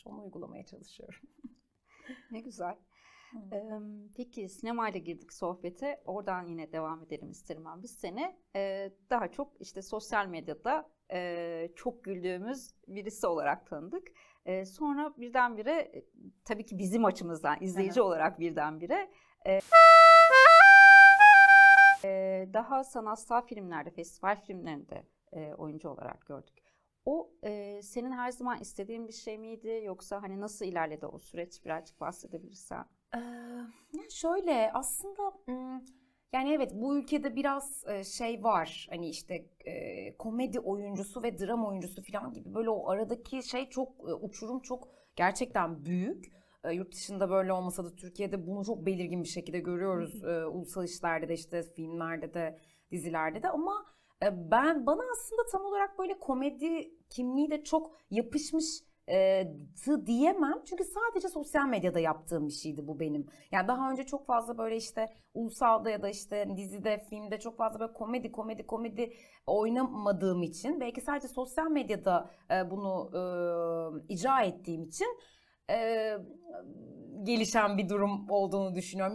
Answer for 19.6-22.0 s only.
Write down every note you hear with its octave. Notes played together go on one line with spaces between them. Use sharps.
E5
C5
E5
G5
G#5
G5
G5
G5